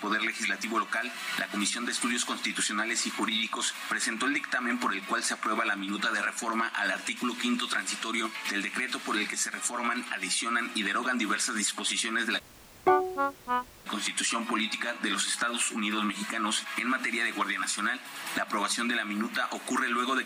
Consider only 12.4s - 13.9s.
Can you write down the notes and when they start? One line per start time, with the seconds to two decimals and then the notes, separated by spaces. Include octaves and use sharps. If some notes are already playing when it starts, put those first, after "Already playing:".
12.87 D4 F#4 F#5
13.18 C#4
13.49 B3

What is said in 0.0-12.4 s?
Poder Legislativo local, la Comisión de Estudios Constitucionales y Jurídicos presentó el dictamen por el cual se aprueba la minuta de reforma al artículo quinto transitorio del decreto por el que se reforman, adicionan y derogan diversas disposiciones de la